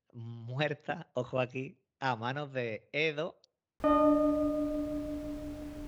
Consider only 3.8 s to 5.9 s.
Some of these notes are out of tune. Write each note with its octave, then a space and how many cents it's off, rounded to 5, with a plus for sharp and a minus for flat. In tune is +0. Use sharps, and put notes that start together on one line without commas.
D4 +0 D#5 -30